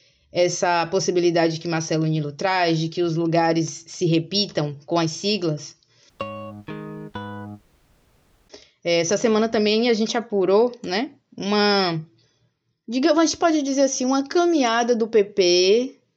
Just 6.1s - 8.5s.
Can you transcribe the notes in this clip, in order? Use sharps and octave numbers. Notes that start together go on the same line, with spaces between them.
G#2 C#5
D#3 G#3
G#2 B4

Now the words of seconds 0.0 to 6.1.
essa possibilidade que Marcelo Nilo traz, de que os lugares se repitam com as siglas,